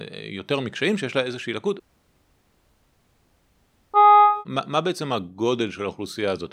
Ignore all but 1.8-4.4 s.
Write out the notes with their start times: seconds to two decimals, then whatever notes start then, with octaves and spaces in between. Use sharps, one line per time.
3.95 G#4